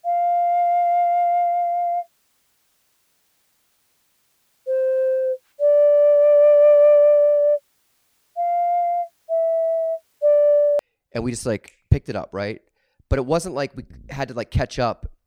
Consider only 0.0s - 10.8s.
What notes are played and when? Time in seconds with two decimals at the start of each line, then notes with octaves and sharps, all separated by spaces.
0.05 F5
4.67 C5
5.60 D5
8.37 F5
9.29 E5
10.22 D5